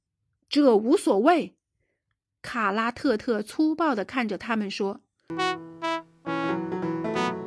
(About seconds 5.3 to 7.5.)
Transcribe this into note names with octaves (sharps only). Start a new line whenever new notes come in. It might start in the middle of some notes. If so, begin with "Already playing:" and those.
Already playing: E3
F#4
E4
E3 C#4
E3
F#3
F#3
E3
A3
F#3 B3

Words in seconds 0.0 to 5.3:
这无所谓。卡拉特特粗暴的看着他们说